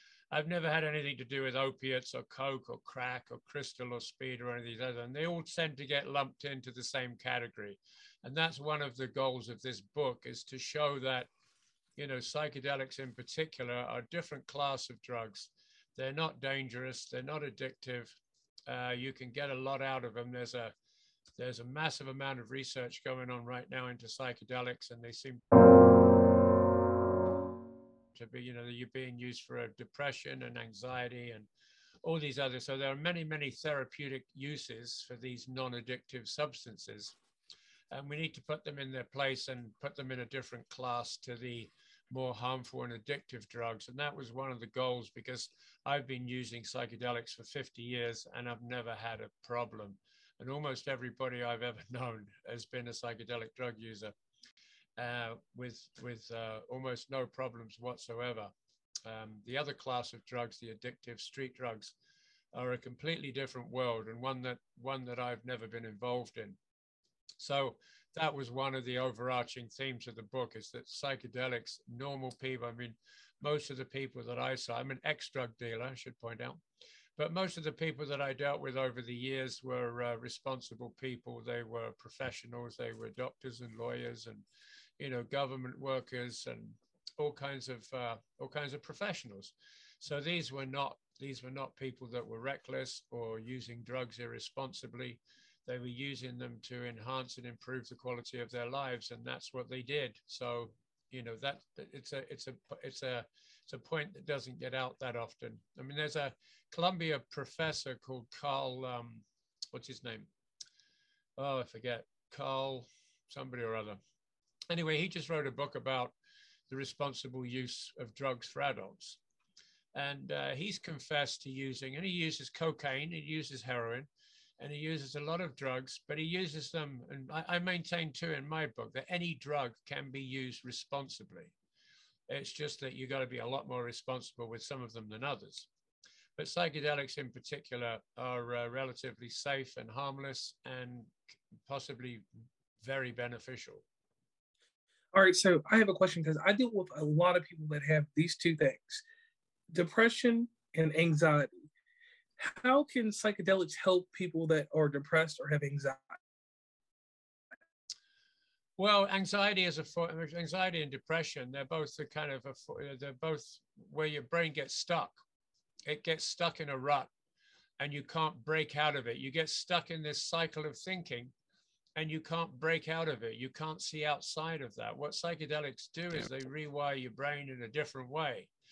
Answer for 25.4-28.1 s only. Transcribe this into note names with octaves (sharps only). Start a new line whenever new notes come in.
F#2 A#2 A#3 C4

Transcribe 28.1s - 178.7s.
to be, you know, you're being used for depression and anxiety and all these others. So there are many, many therapeutic uses for these non-addictive substances. And we need to put them in their place and put them in a different class to the more harmful and addictive drugs. And that was one of the goals because I've been using psychedelics for 50 years and I've never had a problem and almost everybody I've ever known has been a psychedelic drug user uh, with, with uh, almost no problems whatsoever. Um, the other class of drugs, the addictive street drugs, are a completely different world and one that, one that I've never been involved in. So that was one of the overarching themes of the book is that psychedelics, normal people, I mean, most of the people that I saw, I'm an ex-drug dealer, I should point out, but most of the people that I dealt with over the years were uh, responsible people. They were professionals. They were doctors and lawyers, and you know, government workers, and all kinds of uh, all kinds of professionals. So these were not these were not people that were reckless or using drugs irresponsibly. They were using them to enhance and improve the quality of their lives, and that's what they did. So you know that it's a it's a it's a it's a point that doesn't get out that often. I mean, there's a Columbia professor called Carl, um, what's his name? Oh, I forget. Carl, somebody or other. Anyway, he just wrote a book about the responsible use of drugs for adults. And uh, he's confessed to using, and he uses cocaine, he uses heroin, and he uses a lot of drugs, but he uses them. And I, I maintain too in my book that any drug can be used responsibly. It's just that you got to be a lot more responsible with some of them than others. But psychedelics in particular are uh, relatively safe and harmless and possibly very beneficial. All right, so I have a question because I deal with a lot of people that have these two things depression and anxiety. How can psychedelics help people that are depressed or have anxiety? Well, anxiety is a anxiety and depression. They're both the kind of a, they're both where your brain gets stuck. It gets stuck in a rut, and you can't break out of it. You get stuck in this cycle of thinking, and you can't break out of it. You can't see outside of that. What psychedelics do is they rewire your brain in a different way.